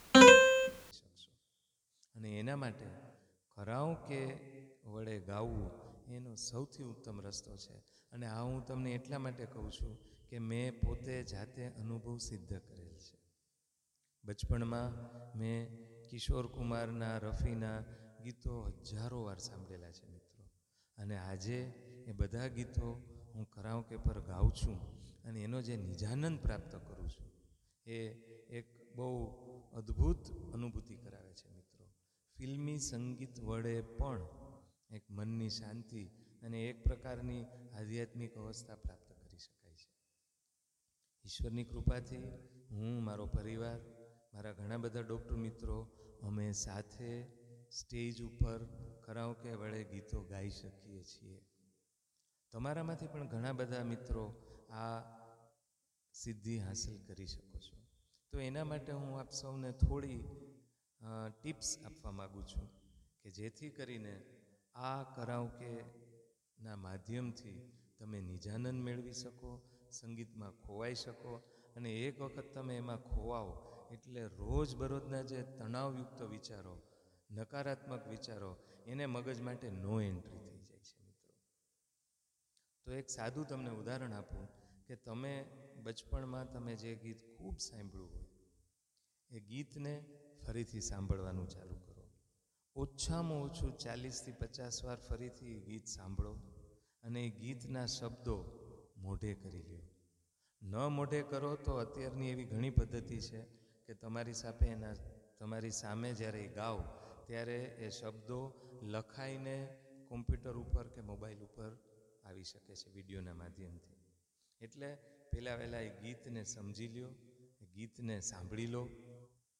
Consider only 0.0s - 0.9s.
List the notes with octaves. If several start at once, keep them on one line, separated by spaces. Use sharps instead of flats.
C4
B4
C5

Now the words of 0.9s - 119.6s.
શકશો. અને એના માટે કરાવ કે વડે ગાવું, એનો સૌથી ઉત્તમ રસ્તો છે. અને આ હું તમને એટલા માટે કહું છું કે મેં પોતે જાતે અનુભવ સિદ્ધ કરેલ છે. બચપણમાં મેં કિશોર કુમારના, રફીના ગીતો હજારો વાર સાંભળેલા છે મિત્રો. અને આજે એ બધા ગીતો હું કરાવકે પર ગાઉં છું અને એનો જે નિજાનંદ પ્રાપ્ત કરું છું, એ એક બહુ અદ્ભુત અનુભૂતિ કરાવે છે ફિલ્મી સંગીત વડે પણ એક મનની શાંતિ અને એક પ્રકારની આધ્યાત્મિક અવસ્થા પ્રાપ્ત કરી શકાય છે. ઈશ્વરની કૃપાથી હું, મારો પરિવાર, મારા ઘણા બધા ડૉક્ટર મિત્રો, અમે સાથે સ્ટેજ ઉપર કરાઓકે વડે ગીતો ગાઈ શકીએ છીએ. તમારામાંથી પણ ઘણા બધા મિત્રો આ સિદ્ધિ હાંસલ કરી શકો છો. તો એના માટે હું આપ સૌને થોડી ટિપ્સ આપવા માગું છું કે જેથી કરીને આ કરાઓકેના માધ્યમથી તમે નિજાનંદ મેળવી શકો, સંગીતમાં ખોવાઈ શકો અને એક વખત તમે એમાં ખોવાઓ એટલે રોજબરોજના જે તણાવયુક્ત વિચારો, નકારાત્મક વિચારો, એને મગજ માટે નો એન્ટ્રી થઈ જાય છે મિત્રો. તો એક સાદું તમને ઉદાહરણ આપું કે તમે બચપણમાં તમે જે ગીત ખૂબ સાંભળ્યું હોય, એ ગીતને ફરીથી સાંભળવાનું ચાલુ કરો. ઓછામાં ઓછું ચાલીસથી પચાસ વાર ફરીથી ગીત સાંભળો અને એ ગીતના શબ્દો મોઢે કરી લ્યો. ન મોઢે કરો તો અત્યારની એવી ઘણી પદ્ધતિ છે કે તમારી સાથે એના, તમારી સામે જ્યારે એ ગાઓ ત્યારે એ શબ્દો લખાઈને કોમ્પ્યુટર ઉપર કે મોબાઈલ ઉપર આવી શકે છે વિડીયોના માધ્યમથી. એટલે પહેલાં વહેલાં એ ગીતને સમજી લ્યો ગીતને સાંભળી લો